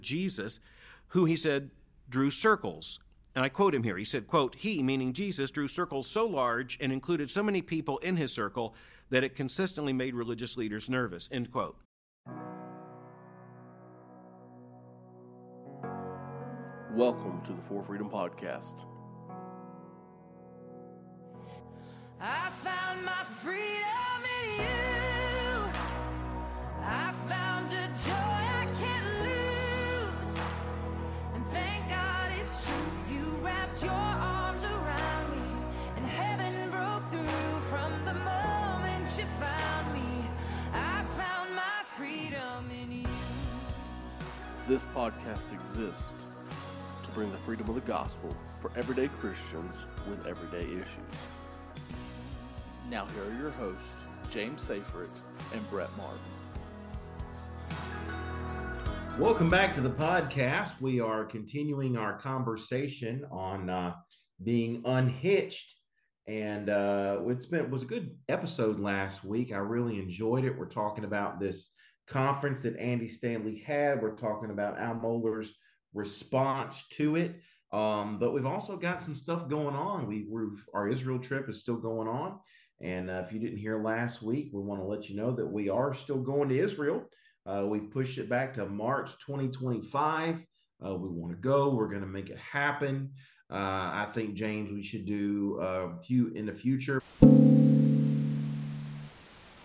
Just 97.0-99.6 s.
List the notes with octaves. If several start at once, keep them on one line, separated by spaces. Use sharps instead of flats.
D3 A3 B3 C4